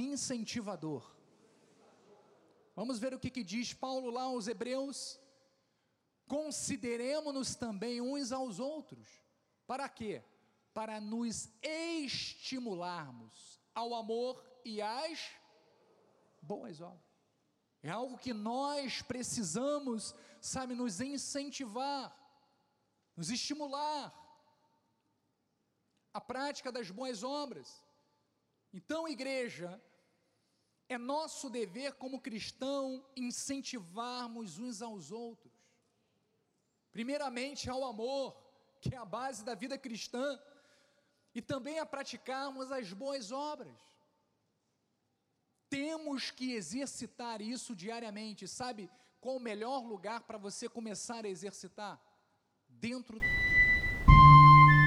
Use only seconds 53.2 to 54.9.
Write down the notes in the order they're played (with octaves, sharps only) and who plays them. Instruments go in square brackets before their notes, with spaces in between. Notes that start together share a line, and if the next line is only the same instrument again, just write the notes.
[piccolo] B6
[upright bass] D3 [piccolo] C6
[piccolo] A6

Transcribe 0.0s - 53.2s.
incentivador. Vamos ver o que, que diz Paulo lá aos Hebreus. Consideremos-nos também uns aos outros. Para quê? Para nos estimularmos ao amor e às boas obras. É algo que nós precisamos, sabe, nos incentivar, nos estimular a prática das boas obras. Então, igreja, é nosso dever como cristão incentivarmos uns aos outros. Primeiramente ao amor, que é a base da vida cristã, e também a praticarmos as boas obras. Temos que exercitar isso diariamente. Sabe qual o melhor lugar para você começar a exercitar? Dentro